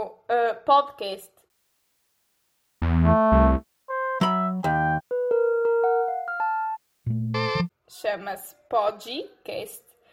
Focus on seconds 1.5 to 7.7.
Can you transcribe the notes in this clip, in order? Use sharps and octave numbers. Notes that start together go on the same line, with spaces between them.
E2
A3
C2
C5
F#3 E5 B5
D#2 G5
B4
A#4
A#4
F#5
F5
F6
A5
A#2 A3
A4 C5 D6
D#3 F3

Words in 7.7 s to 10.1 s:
chama-se Podgcast,